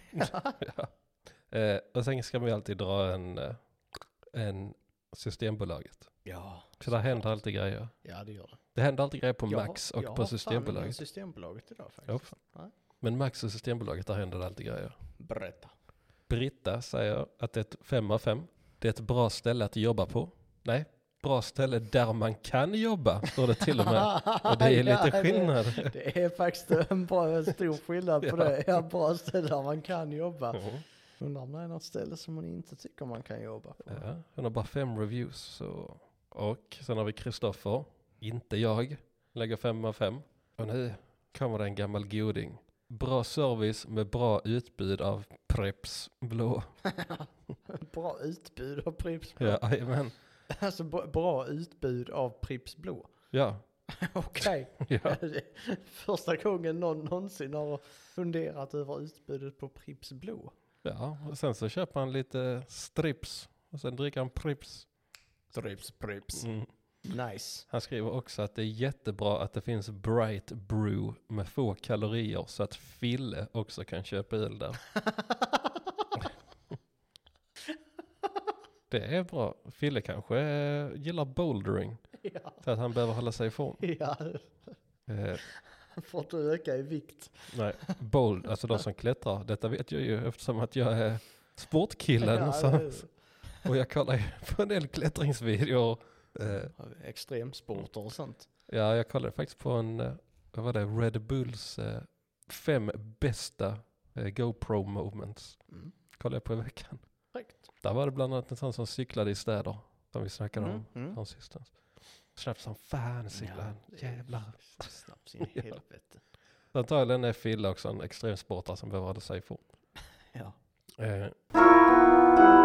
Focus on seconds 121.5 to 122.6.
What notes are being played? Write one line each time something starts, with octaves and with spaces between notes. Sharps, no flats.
E4 F4 A#4 C#6
B3
G3 E4 F#5